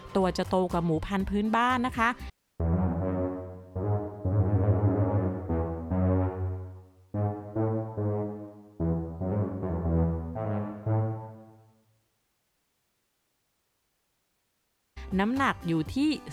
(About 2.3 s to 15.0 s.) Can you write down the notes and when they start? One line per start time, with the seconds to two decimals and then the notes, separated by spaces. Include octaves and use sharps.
2.60 E2
2.73 F#2
2.87 E2
3.01 F#2
3.75 F#2
3.83 G#2
4.25 F#2
4.33 G#2
4.40 F#2
4.48 G#2
4.55 F#2
4.63 G#2
4.71 F#2
4.78 G#2
4.86 F#2
4.94 G#2
5.02 F#2
5.09 G#2
5.17 F#2
5.49 E2
5.90 F#2
7.14 G#2
7.56 A2
7.97 G#2
8.80 E2
9.21 F#2
9.32 G#2
9.41 F#2
9.62 F#2
9.70 E2
9.85 E2
10.35 A2
10.45 G#2
10.86 A2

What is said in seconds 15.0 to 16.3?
น้ำหนักอยู่ที่